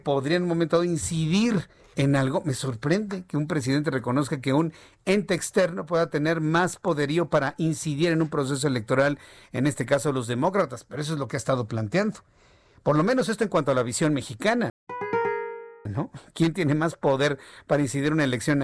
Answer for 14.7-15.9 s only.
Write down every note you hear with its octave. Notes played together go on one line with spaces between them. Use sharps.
B4
G#4
A#4
G#4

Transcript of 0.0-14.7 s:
podría en un momento dado incidir en algo. Me sorprende que un presidente reconozca que un ente externo pueda tener más poderío para incidir en un proceso electoral, en este caso los demócratas, pero eso es lo que ha estado planteando. Por lo menos esto en cuanto a la visión mexicana,